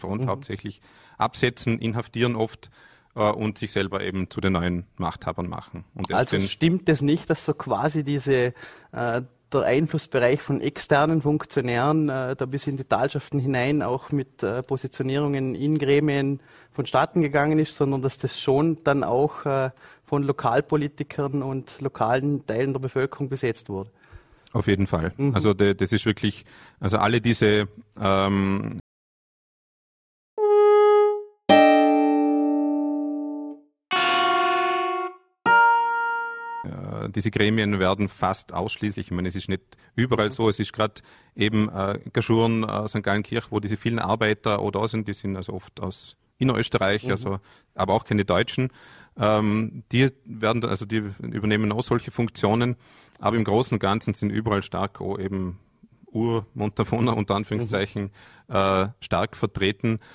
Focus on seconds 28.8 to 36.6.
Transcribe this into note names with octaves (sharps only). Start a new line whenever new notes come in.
G#4
D4 A4 D#5 G5
F4 F#4
A#4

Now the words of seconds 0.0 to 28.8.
Front mhm. hauptsächlich absetzen, inhaftieren oft äh, und sich selber eben zu den neuen Machthabern machen. also stimmt es nicht, dass so quasi diese äh, der Einflussbereich von externen Funktionären äh, da bis in die Talschaften hinein auch mit äh, Positionierungen in Gremien vonstatten gegangen ist, sondern dass das schon dann auch äh, von Lokalpolitikern und lokalen Teilen der Bevölkerung besetzt wurde. Auf jeden Fall. Mhm. Also de, das ist wirklich, also alle diese ähm,